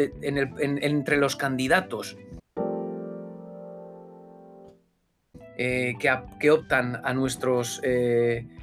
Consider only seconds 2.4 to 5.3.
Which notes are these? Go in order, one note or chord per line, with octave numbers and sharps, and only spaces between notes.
F3 G3 A3 C4 A#4 D5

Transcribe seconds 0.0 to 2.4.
entre los candidatos